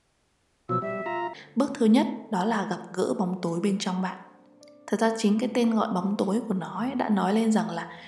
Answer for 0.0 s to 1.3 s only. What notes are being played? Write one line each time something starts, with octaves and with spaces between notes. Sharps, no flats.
B2 F3 F#3 E6
G3 E5
F4 A#5